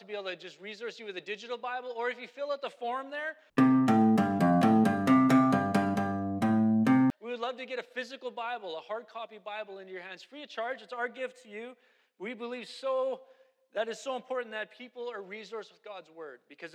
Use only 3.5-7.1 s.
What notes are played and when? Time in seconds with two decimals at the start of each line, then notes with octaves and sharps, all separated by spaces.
3.58 C3
3.88 A2
4.18 G2
4.40 F2
4.63 A2
4.85 G2
5.07 C3
5.30 C3
5.52 G2
5.74 G2
5.97 G2
6.42 A2
6.87 C3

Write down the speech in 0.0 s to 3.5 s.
be able to just resource you with a digital Bible, or if you fill out the form there,